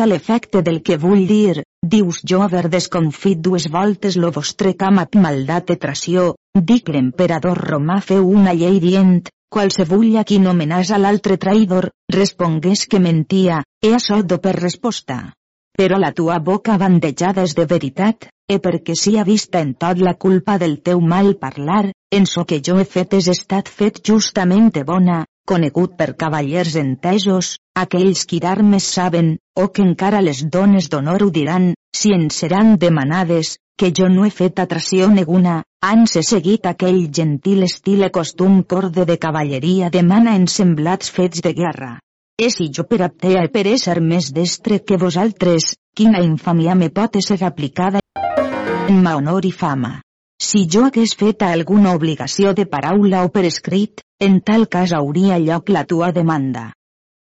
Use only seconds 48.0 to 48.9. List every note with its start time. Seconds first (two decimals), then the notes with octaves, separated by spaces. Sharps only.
48.16 G5
48.23 F5
48.30 D#5
48.37 C4 C#5
48.51 G#2 C5
48.67 F3 A#4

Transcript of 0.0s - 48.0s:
a l'efecte del que vull dir, dius jo haver desconfit dues voltes lo vostre camp maldat i tració, dic l'emperador romà feu una llei dient, qualsevulla qui nomenàs a l'altre traïdor, respongués que mentia, e açò do per resposta. Però la tua boca bandejada és de veritat, e perquè sia vista en tot la culpa del teu mal parlar, en so que jo he fet és estat fet justament bona, conegut per cavallers entesos, aquells qui d'armes saben, o que encara les dones d'honor ho diran, si en seran demanades, que jo no he fet atració neguna, ans he seguit aquell gentil estil i costum corde de cavalleria demana en semblats fets de guerra. E si jo per aptea e per ésser més destre que vosaltres, quina infamia me pot ser aplicada